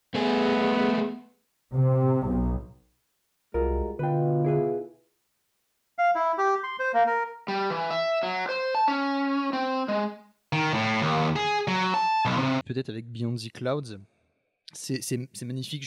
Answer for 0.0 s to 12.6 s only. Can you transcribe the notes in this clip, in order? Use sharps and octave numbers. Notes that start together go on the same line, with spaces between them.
A3 B3 G#4
C3
B1
C2 G3 G#3 F4 F#4 A#4
B2 D3 F4 B4 G5
E4 G#4 B4
F5
E4
G4
C6
C5
A#3
A#4
G3
E3
E5
F#3
C5
A5
C#4
C4
G#3
D#3
A2
D#2
G#4
F#3
A5
B1
C3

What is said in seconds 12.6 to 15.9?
peut-être avec Beyond the Clouds. C'est magnifique,